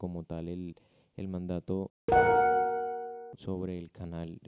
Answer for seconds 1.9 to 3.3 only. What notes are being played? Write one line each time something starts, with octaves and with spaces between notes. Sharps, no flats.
A#4 F#5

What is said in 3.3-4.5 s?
sobre el canal